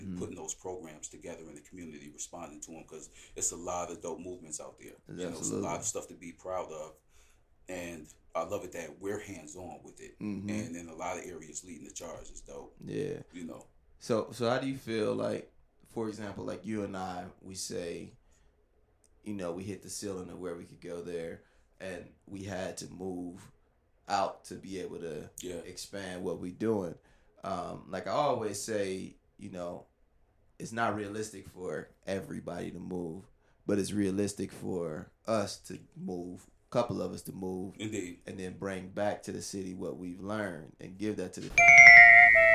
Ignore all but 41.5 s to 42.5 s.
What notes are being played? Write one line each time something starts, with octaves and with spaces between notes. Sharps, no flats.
F5 D7
C#7
C7
B6
A#6
E5